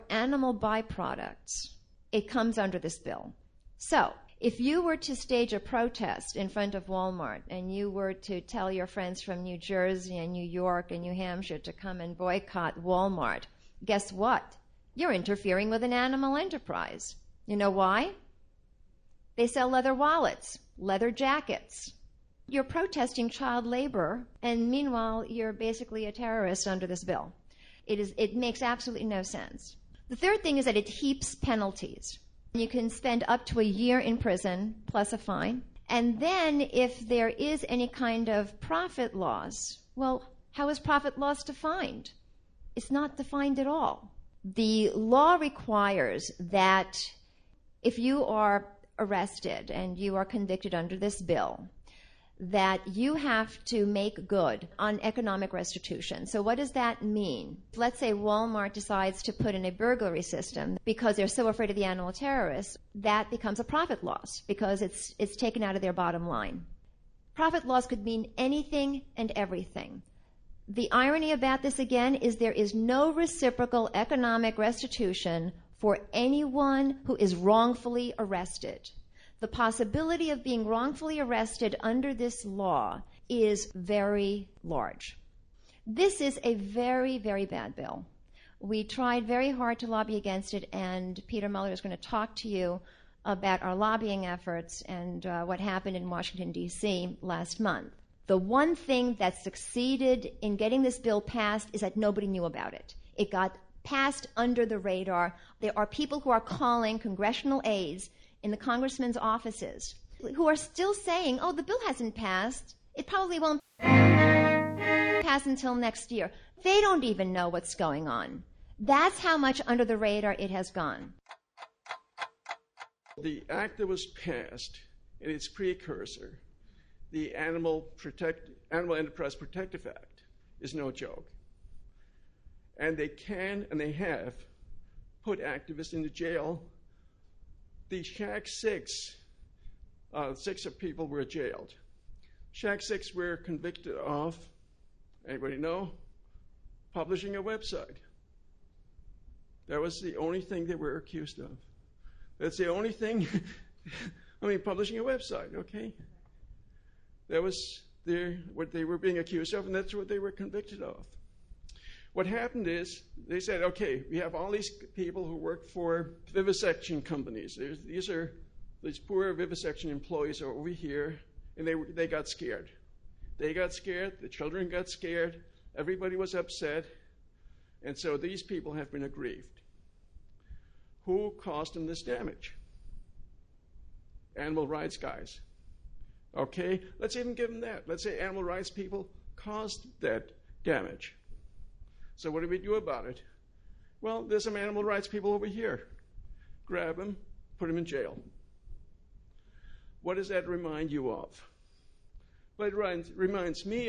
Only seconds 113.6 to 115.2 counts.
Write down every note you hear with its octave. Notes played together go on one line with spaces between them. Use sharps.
G#2 D#3 A#3 C4 F4
D#4
D#4 G#4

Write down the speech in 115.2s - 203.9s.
pass until next year. They don't even know what's going on. That's how much under the radar it has gone. The act that was passed and its precursor, the Animal, Enterprise Protective Act, is no joke. And they can and they have put activists into jail. The SHAC Six, uh, Uh, six of people were jailed. SHAC Six were convicted of, anybody know? Publishing a website. That was the only thing they were accused of. That's the only thing. I mean, publishing a website, okay? That was what they were being accused of, and that's what they were convicted of. What happened is they said, okay, we have all these people who work for vivisection companies. These are these poor vivisection employees are over here, and they, they got scared. They got scared, the children got scared, everybody was upset, and so these people have been aggrieved. Who caused them this damage? Animal rights guys. Okay, let's even give them that. Let's say animal rights people caused that damage. So what do we do about it? Well, there's some animal rights people over here. Grab them, put them in jail. What does that remind you of? Well, it reminds, me